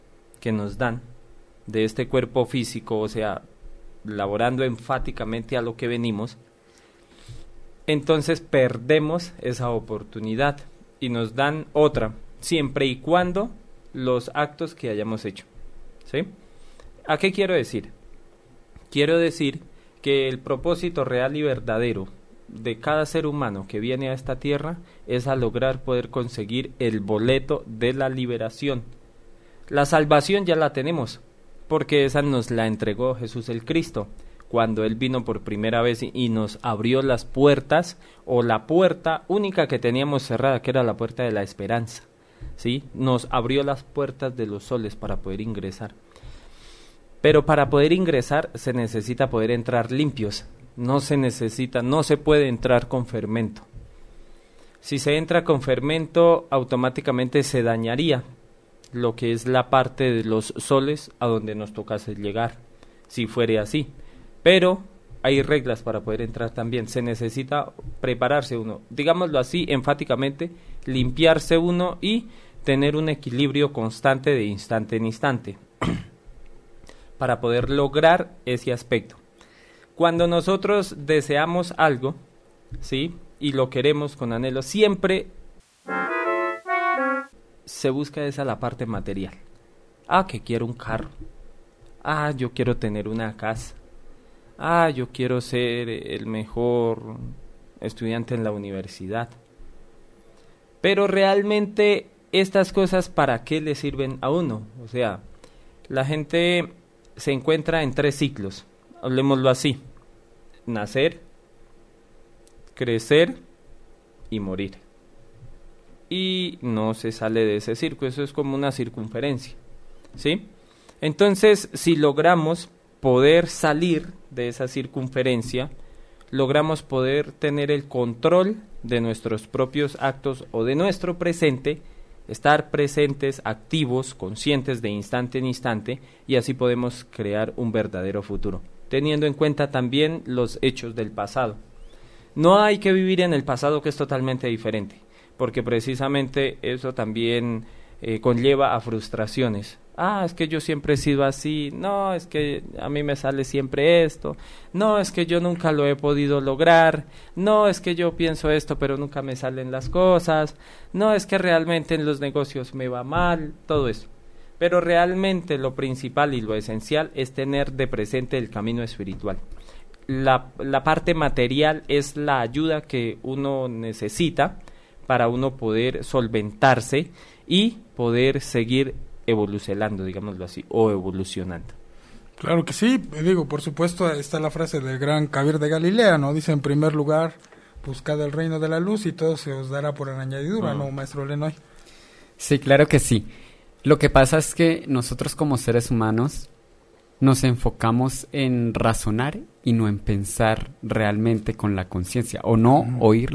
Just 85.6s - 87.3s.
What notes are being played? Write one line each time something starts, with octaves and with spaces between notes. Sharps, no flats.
D2 F#3 A#3 C4 C#4
E4 F4 G#4 A#4 B4
A2 F4 A4 E5
F4 F#4
C4 C#4